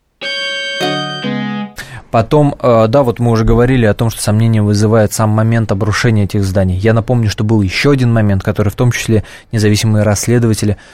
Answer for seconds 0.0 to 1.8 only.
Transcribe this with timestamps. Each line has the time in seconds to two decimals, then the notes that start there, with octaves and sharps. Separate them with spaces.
0.23 C#5 G6
0.81 D3 F#3 D#5 F#5
1.23 C#3 G#3 B3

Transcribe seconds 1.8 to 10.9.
Потом, э, да, вот мы уже говорили о том, что сомнение вызывает сам момент обрушения этих зданий. Я напомню, что был еще один момент, который в том числе независимые расследователи,